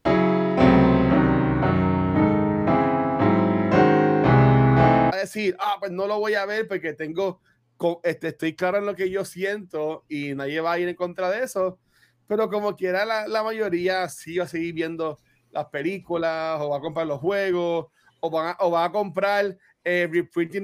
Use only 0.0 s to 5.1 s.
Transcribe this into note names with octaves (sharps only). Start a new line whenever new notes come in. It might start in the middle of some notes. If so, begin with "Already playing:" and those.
C#3 F#3 C#4 E4 G#4
C#2 C3 F#3 A3 C4
C2 C3 D#3 F#3 C#4
F#2 D#3 F#3
G#2 D#3 G#3 D#4 A4
C#3 E3 C4 E4 G#4
G#2 F#3 C4 E4
D#3 G#3 C#4 F#4 C5
C2 C3 E3 G#3
E3 A3 C4 D#4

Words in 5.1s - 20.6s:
a decir, ah, pues no lo voy a ver porque tengo este, estoy claro en lo que yo siento y nadie va a ir en contra de eso, pero como quiera la, la mayoría sí va a seguir viendo las películas o va a comprar los juegos o va a, o va a comprar el reprinting